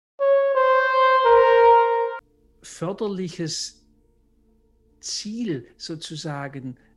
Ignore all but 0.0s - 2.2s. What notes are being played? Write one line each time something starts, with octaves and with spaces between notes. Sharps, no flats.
C#5
C5
A#4